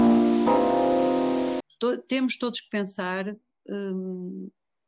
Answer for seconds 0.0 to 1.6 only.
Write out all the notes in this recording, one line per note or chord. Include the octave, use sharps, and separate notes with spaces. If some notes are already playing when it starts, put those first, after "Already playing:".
Already playing: A#2 G3 D4 E4
C3 E3 G3 D#4 F4